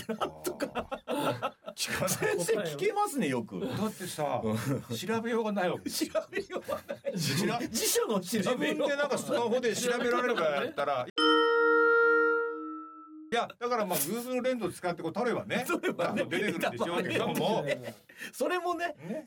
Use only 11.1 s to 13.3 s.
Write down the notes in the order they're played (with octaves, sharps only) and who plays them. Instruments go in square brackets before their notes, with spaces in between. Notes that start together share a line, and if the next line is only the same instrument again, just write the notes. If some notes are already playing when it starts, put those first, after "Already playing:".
[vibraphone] D#4 E6 [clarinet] A#4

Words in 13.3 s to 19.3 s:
やだからまあ Google レンズを使ってこう取ればね取ればね。出てくるんでしょうけども。それもねね。